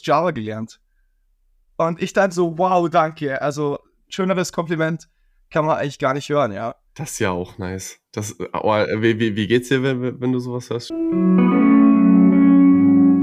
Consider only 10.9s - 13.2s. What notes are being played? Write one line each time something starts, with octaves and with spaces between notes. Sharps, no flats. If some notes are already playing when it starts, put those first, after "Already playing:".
Already playing: E4
F#3
B3
A3 C#4
F#3
F#3 C#4
G#2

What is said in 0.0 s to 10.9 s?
Java gelernt. Und ich dann so, wow, danke. Also schöneres Kompliment kann man eigentlich gar nicht hören, ja. Das ist ja auch nice. Das, oh, wie, wie, wie geht's dir, wenn, wenn du sowas hast?